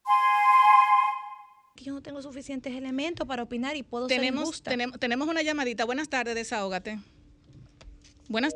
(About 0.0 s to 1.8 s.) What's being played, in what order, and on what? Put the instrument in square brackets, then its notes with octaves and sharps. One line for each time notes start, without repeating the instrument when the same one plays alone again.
[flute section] G#5 C6